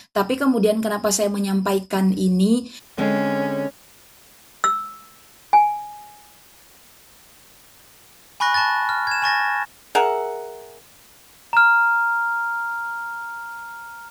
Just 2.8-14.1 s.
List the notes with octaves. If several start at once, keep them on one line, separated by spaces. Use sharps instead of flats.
D3 G#3 C4 C#4
E6
G#5
G#5 B5 C#6 F#6 A#6
A5 C#6 F#6 A6
F6
G#6 E7
G#5 C#6 A6 A#6
G#4 A#4 E5 F#5
A#5 F6